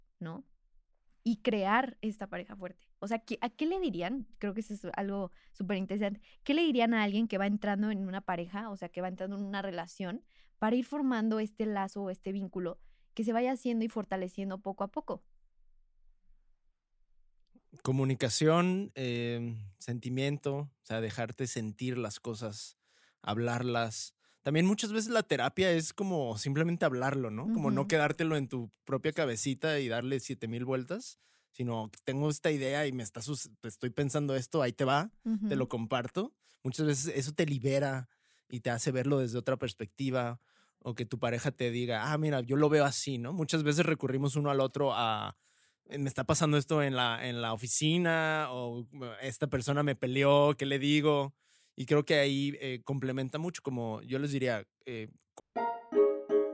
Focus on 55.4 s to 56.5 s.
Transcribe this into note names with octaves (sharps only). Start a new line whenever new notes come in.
A#4 F5 A#5
D#4 G#4 C#5
D#4 G#4 C#5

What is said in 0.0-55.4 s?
¿no? Y crear esta pareja fuerte. O sea, ¿qué- ¿a qué le dirían? Creo que eso es algo súper interesante. ¿Qué le dirían a alguien que va entrando en una pareja, o sea, que va entrando en una relación, para ir formando este lazo o este vínculo que se vaya haciendo y fortaleciendo poco a poco? Comunicación, eh, sentimiento, o sea, dejarte sentir las cosas, hablarlas. También muchas veces la terapia es como simplemente hablarlo, ¿no? Como no Ujú. quedártelo en tu propia cabecita y darle siete mil vueltas, sino tengo esta idea y me está estoy pensando esto, ahí te va, te lo comparto. Muchas veces eso te libera y te hace verlo desde otra perspectiva o que tu pareja te diga, ah, mira, yo lo veo así, ¿no? Muchas veces recurrimos uno al otro a, "Eh, me está pasando esto en la, en la oficina o "Eh, esta persona me peleó, ¿qué le digo? Y creo que ahí eh, complementa mucho, como yo les diría, eh,